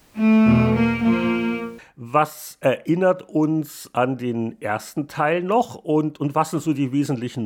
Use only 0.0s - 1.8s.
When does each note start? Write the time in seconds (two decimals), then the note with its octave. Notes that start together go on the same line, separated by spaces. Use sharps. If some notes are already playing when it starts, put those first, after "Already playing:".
0.17 A3
0.46 E2 B2
0.75 A#3
1.03 A#2 F3 A#3